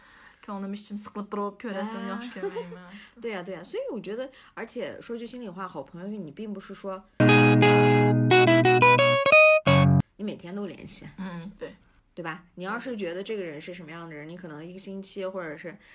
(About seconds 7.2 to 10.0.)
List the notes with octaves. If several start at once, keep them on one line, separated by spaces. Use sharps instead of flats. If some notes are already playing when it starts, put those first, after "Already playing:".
Already playing: B2 G#3 D#4
G#4
G#4
F#4
E4
F#4
B4
C#5
C#5
D#5
F#2 C#3 C#5